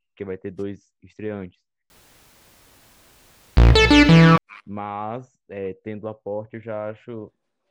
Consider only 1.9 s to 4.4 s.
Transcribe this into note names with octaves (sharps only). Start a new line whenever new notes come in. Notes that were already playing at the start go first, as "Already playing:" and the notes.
A#1
A4
D4
E3